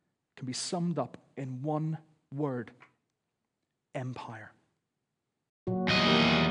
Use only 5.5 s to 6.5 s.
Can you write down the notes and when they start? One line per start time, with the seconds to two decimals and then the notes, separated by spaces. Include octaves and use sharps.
5.67 A#2 F#3 F#4
5.88 E2 A#2 F#3 G3 D#5
6.05 D#3 G4 A#4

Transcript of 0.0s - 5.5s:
can be summed up in one word empire.